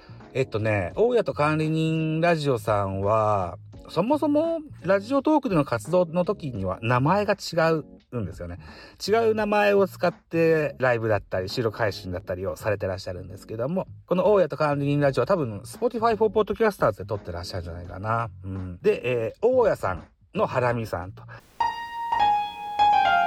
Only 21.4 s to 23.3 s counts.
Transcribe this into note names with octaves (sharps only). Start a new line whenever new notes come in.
A#5
A#5
G#5
G#5
G5
F5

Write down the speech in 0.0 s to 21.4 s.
えっとね、大家と管理人ラジオさんは、そもそもラジオトークでの活動の時には名前が違うんですよね。違う名前を使ってライブだったり収録配信だったりをされてらっしゃるんですけども、この大家と管理人ラジオは多分 Spotify for Podcasters で撮ってらっしゃるんじゃないかな。うん、で、えー、大家さんのハラミさんと、